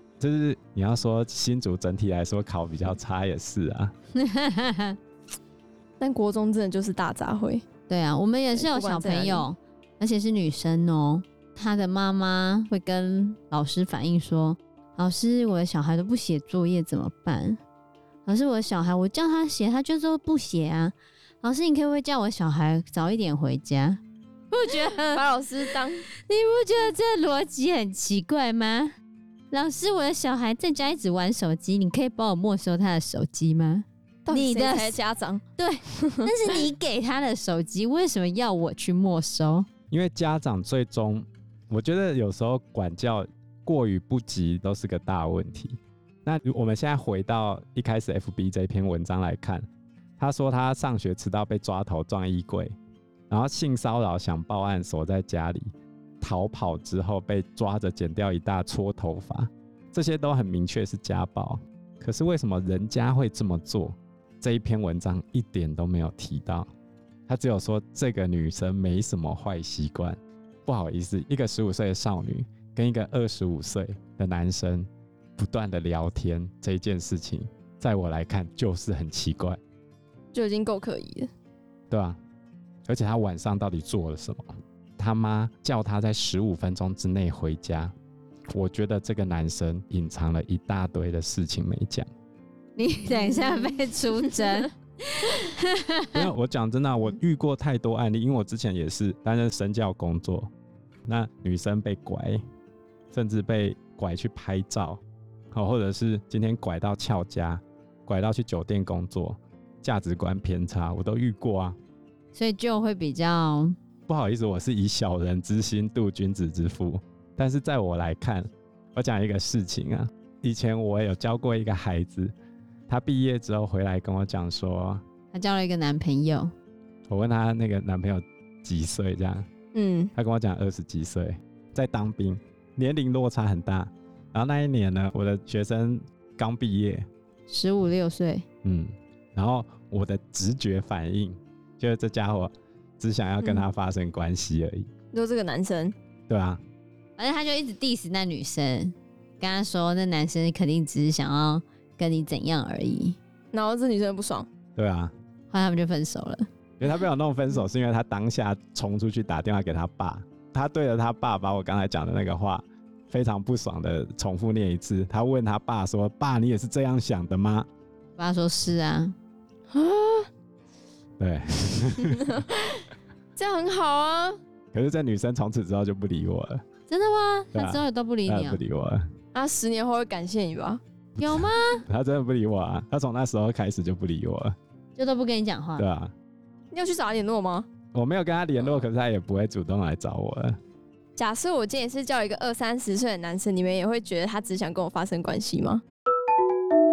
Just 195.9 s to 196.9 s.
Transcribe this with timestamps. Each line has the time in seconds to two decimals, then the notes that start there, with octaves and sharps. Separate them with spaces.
196.06 B4 E6
196.28 A5
196.38 F#4
196.50 G#5
196.71 D#4 E5